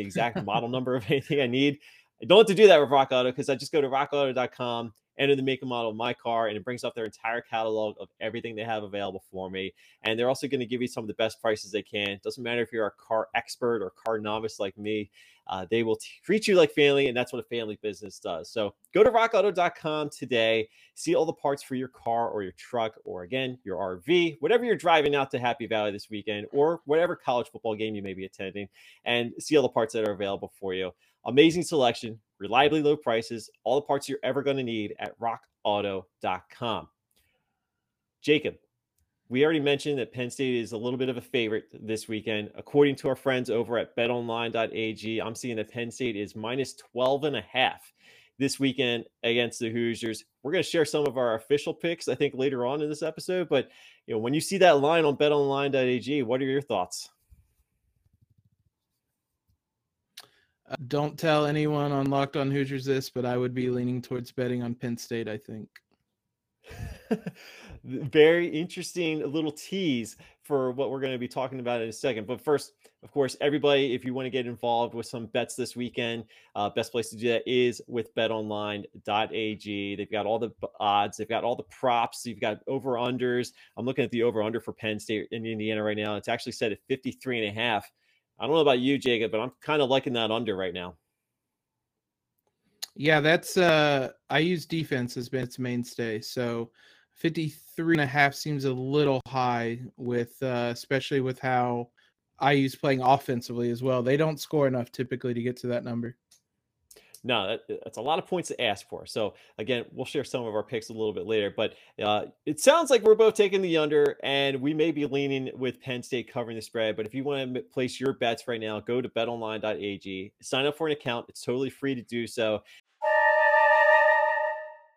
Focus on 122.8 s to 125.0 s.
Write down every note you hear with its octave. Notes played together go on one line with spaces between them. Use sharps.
D5 D#5 A5 A#5